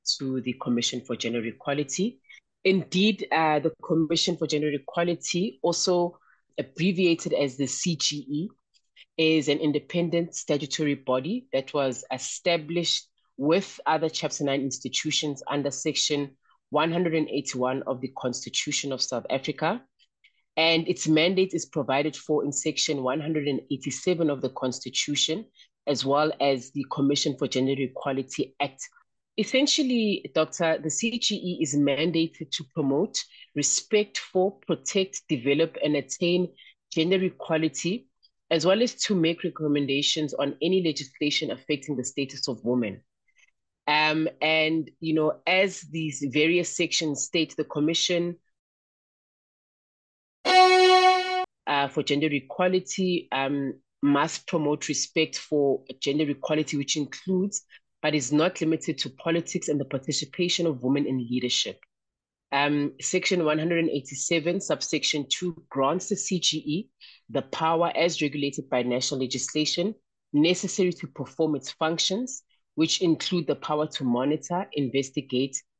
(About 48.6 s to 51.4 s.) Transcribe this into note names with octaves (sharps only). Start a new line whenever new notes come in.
F#4